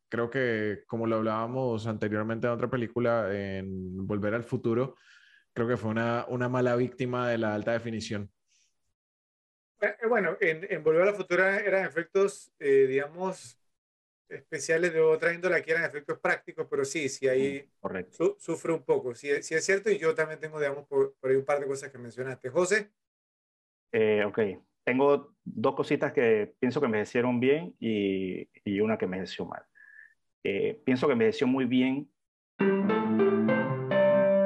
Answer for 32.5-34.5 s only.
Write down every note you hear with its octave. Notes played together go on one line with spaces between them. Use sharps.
G3 G4
A2
A4
A2
G4
A2
C3 C5
C3
G3 D5
G3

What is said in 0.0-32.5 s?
Creo que, como lo hablábamos anteriormente en otra película, en Volver al Futuro, creo que fue una, una mala víctima de la alta definición. Eh, eh, bueno, en, Volver a la Futura eran efectos, eh, digamos, especiales de otra índole, aquí eran efectos prácticos, pero sí, sí ahí sufre un poco. Sí, sí, es cierto, y yo también tengo, digamos, por, ahí un par de cosas que mencionaste. José. ok, tengo dos cositas que pienso que envejecieron bien y, y una que envejeció mal. pienso que envejeció muy bien